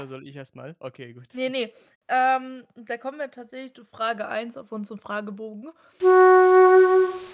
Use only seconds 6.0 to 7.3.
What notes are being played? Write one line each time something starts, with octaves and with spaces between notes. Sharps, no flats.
F#4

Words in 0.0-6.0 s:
oder soll ich erst mal? Okay, gut. Ne, ne. Ähm, da kommen wir tatsächlich zu Frage 1 auf unserem Fragebogen.